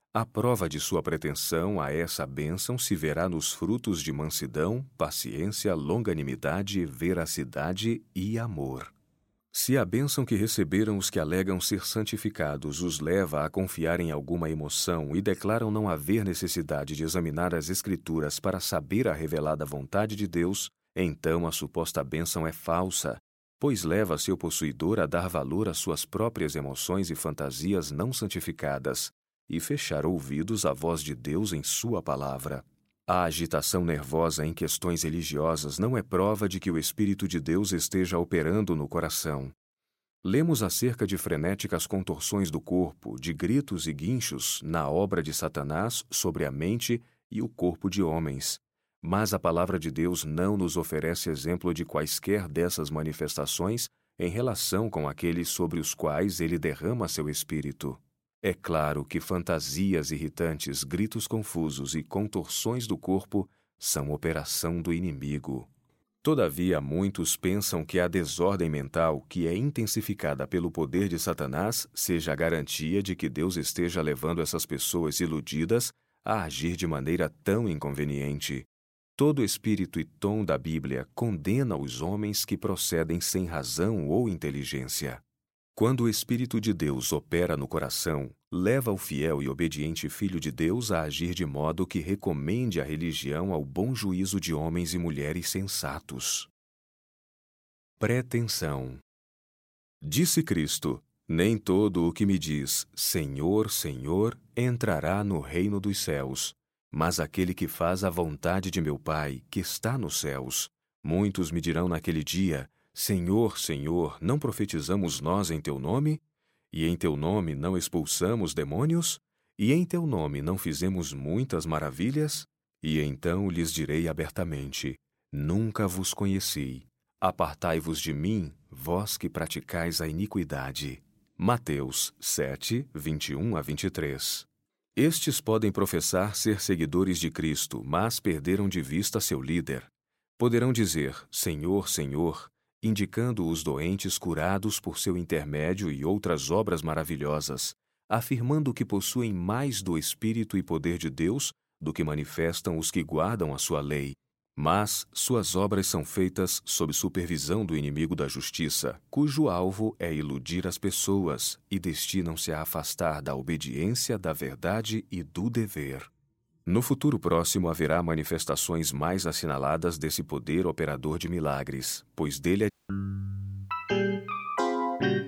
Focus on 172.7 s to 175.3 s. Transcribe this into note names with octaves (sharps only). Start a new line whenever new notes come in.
G2
B5 E6
A#2 G3 G#4 G6 C7
D6 D#6
C4 F4 G#4 C5 F5 B5
A#2 C#3 G3 F#4 G6 A#6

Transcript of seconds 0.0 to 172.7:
a prova de sua pretensão a essa bênção se verá nos frutos de mansidão, paciência, longanimidade, veracidade e amor. Se a bênção que receberam os que alegam ser santificados os leva a confiar em alguma emoção e declaram não haver necessidade de examinar as Escrituras para saber a revelada vontade de Deus, então a suposta bênção é falsa, pois leva seu possuidor a dar valor às suas próprias emoções e fantasias não santificadas e fechar ouvidos à voz de Deus em Sua palavra. A agitação nervosa em questões religiosas não é prova de que o Espírito de Deus esteja operando no coração. Lemos acerca de frenéticas contorções do corpo, de gritos e guinchos na obra de Satanás sobre a mente e o corpo de homens. Mas a palavra de Deus não nos oferece exemplo de quaisquer dessas manifestações em relação com aqueles sobre os quais ele derrama seu espírito. É claro que fantasias irritantes, gritos confusos e contorções do corpo são operação do inimigo. Todavia, muitos pensam que a desordem mental, que é intensificada pelo poder de Satanás, seja a garantia de que Deus esteja levando essas pessoas iludidas a agir de maneira tão inconveniente. Todo espírito e tom da Bíblia condena os homens que procedem sem razão ou inteligência. Quando o Espírito de Deus opera no coração, leva o fiel e obediente Filho de Deus a agir de modo que recomende a religião ao bom juízo de homens e mulheres sensatos. Pretensão Disse Cristo: Nem todo o que me diz Senhor, Senhor entrará no reino dos céus, mas aquele que faz a vontade de meu Pai, que está nos céus. Muitos me dirão naquele dia: Senhor, Senhor, não profetizamos nós em teu nome? E em teu nome não expulsamos demônios? E em teu nome não fizemos muitas maravilhas? E então lhes direi abertamente: Nunca vos conheci. Apartai-vos de mim, vós que praticais a iniquidade. Mateus 7, 21 a 23. Estes podem professar ser seguidores de Cristo, mas perderam de vista seu líder. Poderão dizer: Senhor, Senhor, indicando os doentes curados por seu intermédio e outras obras maravilhosas, afirmando que possuem mais do Espírito e poder de Deus do que manifestam os que guardam a sua lei. Mas suas obras são feitas sob supervisão do inimigo da justiça, cujo alvo é iludir as pessoas e destinam-se a afastar da obediência, da verdade e do dever. No futuro próximo haverá manifestações mais assinaladas desse poder operador de milagres, pois dele é